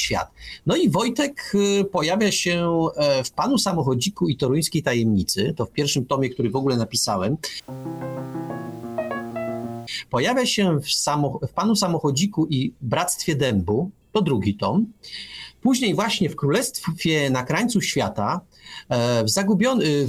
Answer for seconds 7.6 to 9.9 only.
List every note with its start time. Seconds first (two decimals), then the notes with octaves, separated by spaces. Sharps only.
7.68 C3
7.85 E3
8.01 C3 C5
8.17 C3
8.34 E3
8.50 A#2 C#5
8.66 A#2
8.83 A#2
8.98 A#2 D#5
9.11 C#5
9.15 A#2
9.31 A#2 E5
9.47 A#2
9.63 A#2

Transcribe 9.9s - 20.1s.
pojawia się w, samo, w Panu Samochodziku i Bractwie Dębu, to drugi tom. Później właśnie w Królestwie na krańcu świata, e, w, zagubiony,